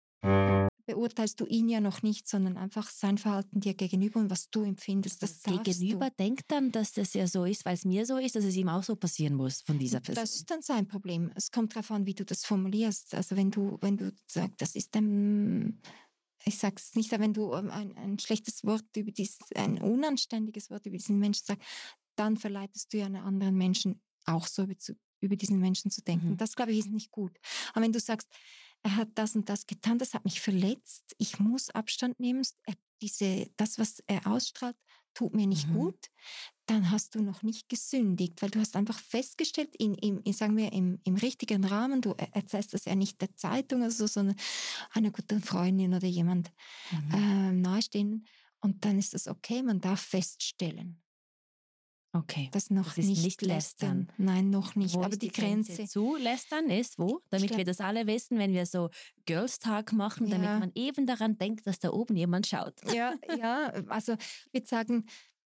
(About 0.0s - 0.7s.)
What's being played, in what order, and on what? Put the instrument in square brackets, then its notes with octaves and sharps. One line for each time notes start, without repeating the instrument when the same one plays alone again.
[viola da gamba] G2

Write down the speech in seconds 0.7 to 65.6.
beurteilst du ihn ja noch nicht, sondern einfach sein Verhalten dir gegenüber und was du empfindest. Das, das Gegenüber du. denkt dann, dass das ja so ist, weil es mir so ist, dass es ihm auch so passieren muss von dieser Person. Das ist dann sein Problem. Es kommt darauf an, wie du das formulierst. Also wenn du, wenn du sagst, das ist ein ich sage es nicht, aber wenn du ähm, ein, ein schlechtes Wort über dies, ein unanständiges Wort über diesen Menschen sagst, dann verleitest du ja einen anderen Menschen auch so über, über diesen Menschen zu denken. Mhm. Das, glaube ich, ist nicht gut. Aber wenn du sagst, er hat das und das getan, das hat mich verletzt, ich muss Abstand nehmen, er, diese, das, was er ausstrahlt, tut mir nicht mhm. gut, dann hast du noch nicht gesündigt, weil du hast einfach festgestellt, in, in, sagen wir, im, im richtigen Rahmen, du erzählst das ja nicht der Zeitung oder so, sondern einer guten Freundin oder jemand mhm. äh, nahestehenden. Und dann ist das okay, man darf feststellen. Okay. Das noch das nicht, nicht lästern. lästern. Nein, noch nicht. Wo Aber die, die Grenze, Grenze zu lästern ist wo? Damit glaub, wir das alle wissen, wenn wir so Girls Tag machen, ja. damit man eben daran denkt, dass da oben jemand schaut. Ja, ja. Also ich würde sagen,